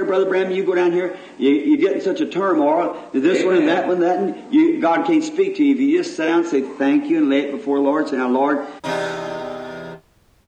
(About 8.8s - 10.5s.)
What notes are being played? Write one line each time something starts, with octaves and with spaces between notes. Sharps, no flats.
E2 C3 D#4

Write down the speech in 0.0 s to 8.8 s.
Brother Branham, you go down here, you, you get in such a turmoil, this one and that one, that and you, God can't speak to you. If you just sit down and say thank you and lay it before the Lord, say, now Lord,